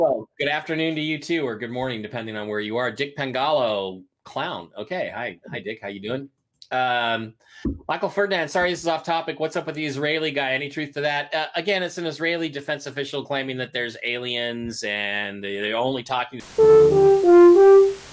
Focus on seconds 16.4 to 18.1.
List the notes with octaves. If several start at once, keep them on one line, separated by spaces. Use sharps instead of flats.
D#2 D3 F3 A4
G4
F4
G4